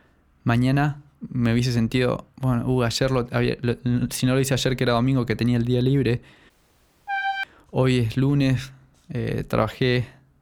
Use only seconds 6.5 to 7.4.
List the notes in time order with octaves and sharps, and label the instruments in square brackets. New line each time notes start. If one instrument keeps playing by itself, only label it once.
[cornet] G5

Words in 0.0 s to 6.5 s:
mañana me hubiese sentido, bueno, uh, ayer lo, si no lo hice ayer que era domingo, que tenía el día libre,